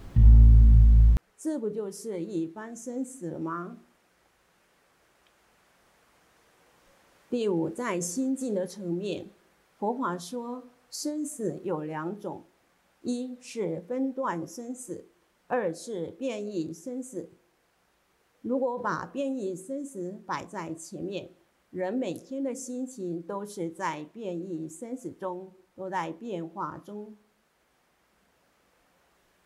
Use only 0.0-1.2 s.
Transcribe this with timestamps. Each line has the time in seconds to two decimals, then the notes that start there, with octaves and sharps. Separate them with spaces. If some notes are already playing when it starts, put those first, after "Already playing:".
0.16 A1